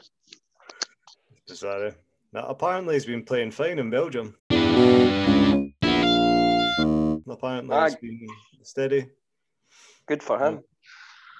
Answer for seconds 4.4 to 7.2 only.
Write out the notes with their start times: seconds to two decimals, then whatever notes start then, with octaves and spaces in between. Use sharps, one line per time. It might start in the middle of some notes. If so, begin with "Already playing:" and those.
4.51 E2 D4 B4
4.76 B2
5.26 C#2
5.83 A#1 B3 E4
6.03 F5
6.78 D#2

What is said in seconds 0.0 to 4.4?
Bizarre. Now, apparently he's been playing fine in Belgium.